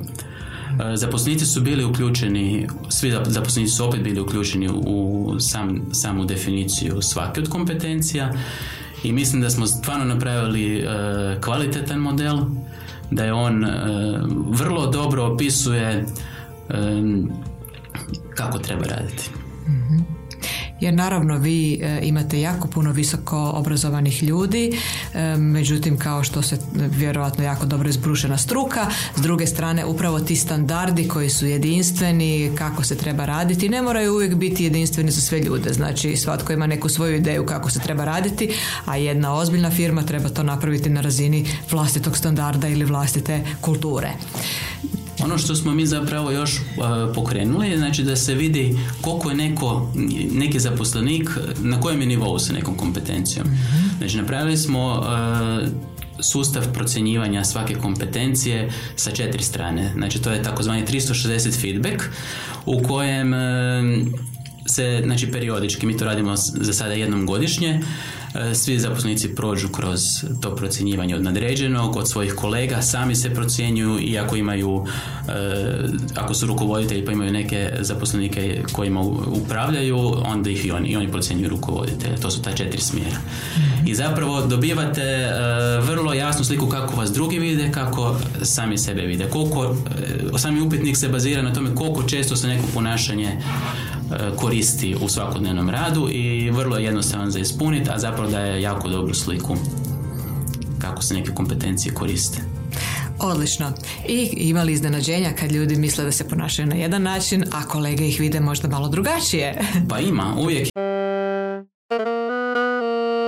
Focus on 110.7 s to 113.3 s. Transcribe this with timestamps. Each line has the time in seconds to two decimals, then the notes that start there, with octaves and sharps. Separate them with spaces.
110.76 G3
111.91 A#3
111.99 A3
112.05 A#3
112.29 B3
112.55 B3
112.81 A#3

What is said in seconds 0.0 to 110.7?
E, zaposlenici su bili uključeni, svi zaposlenici su opet bili uključeni u sam, samu definiciju svake od kompetencija i mislim da smo stvarno napravili e, kvalitetan model, da je on vrlo dobro opisuje kako treba raditi. Jer naravno vi e, imate jako puno visoko obrazovanih ljudi, e, međutim kao što se vjerojatno jako dobro izbrušena struka, s druge strane upravo ti standardi koji su jedinstveni, kako se treba raditi, ne moraju uvijek biti jedinstveni za sve ljude. Znači svatko ima neku svoju ideju kako se treba raditi, a jedna ozbiljna firma treba to napraviti na razini vlastitog standarda ili vlastite kulture. Ono što smo mi zapravo još uh, pokrenuli je znači da se vidi koliko je neko, neki zaposlenik, na kojem je nivou sa nekom kompetencijom. mm Znači napravili smo uh, sustav procjenjivanja svake kompetencije sa četiri strane. Znači to je takozvani 360 feedback u kojem se, znači periodički, mi to radimo za sada jednom godišnje, e, svi zaposlenici prođu kroz to procjenjivanje od nadređenog, od svojih kolega, sami se procjenjuju i ako imaju, e, ako su rukovoditelji pa imaju neke zaposlenike kojima upravljaju, onda ih i oni, i oni procjenjuju rukovoditelje. To su ta četiri smjera. I zapravo dobivate e, vrlo jasnu sliku kako vas drugi vide, kako sami sebe vide. Koliko, sami upitnik se bazira na tome koliko često se neko ponašanje koristi u svakodnevnom radu i vrlo je jednostavan za ispuniti, a zapravo daje jako dobru sliku kako se neke kompetencije koriste. Odlično. I imali iznenađenja kad ljudi misle da se ponašaju na jedan način, a kolege ih vide možda malo drugačije. Pa ima, uvijek